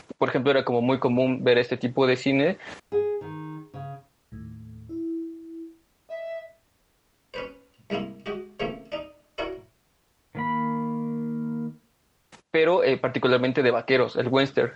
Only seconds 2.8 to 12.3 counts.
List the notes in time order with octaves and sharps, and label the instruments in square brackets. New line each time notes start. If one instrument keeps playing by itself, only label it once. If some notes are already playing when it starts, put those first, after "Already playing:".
[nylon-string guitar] G#4
D#3
C#3
[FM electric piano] D#2 A2
E4
[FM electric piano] D#5 [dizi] E5
[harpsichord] C#4 B4 C5
C2 G#3 A#3 E4 C6
G#3 F#4 G4
C#3 E3 F3 A3 A#3 C4
D4 D#4
D4 E4 F#4 A#4 C#5
[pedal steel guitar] D#3 A#3 B5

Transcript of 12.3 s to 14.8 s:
pero eh, particularmente de vaqueros, el western.